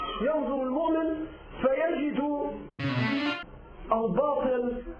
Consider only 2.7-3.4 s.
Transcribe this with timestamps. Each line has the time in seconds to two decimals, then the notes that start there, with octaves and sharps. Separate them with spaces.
2.80 C#3
2.89 B2
2.98 A3
3.08 C#4
3.17 D4
3.26 F4